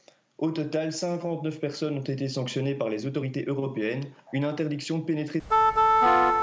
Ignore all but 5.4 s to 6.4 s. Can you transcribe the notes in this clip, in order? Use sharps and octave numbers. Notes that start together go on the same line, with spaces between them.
A4
A4
B3 F4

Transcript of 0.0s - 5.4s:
Au total, 59 personnes ont été sanctionnées par les autorités européennes, une interdiction de pénétrer